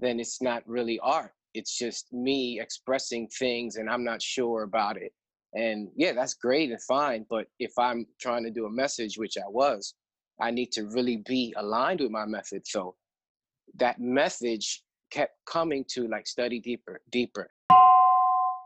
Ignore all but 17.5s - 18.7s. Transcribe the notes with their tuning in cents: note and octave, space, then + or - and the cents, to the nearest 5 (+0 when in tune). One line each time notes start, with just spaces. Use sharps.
F#5 +5 C6 -10